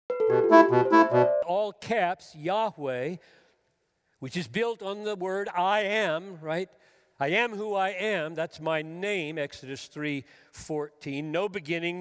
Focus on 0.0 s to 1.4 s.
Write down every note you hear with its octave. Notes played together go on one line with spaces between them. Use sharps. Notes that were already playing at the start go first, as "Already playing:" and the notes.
B4
A4
B2 G4
F4
A3 E4
G4
B2
C5
A3 E4
E5
B2 D5
C5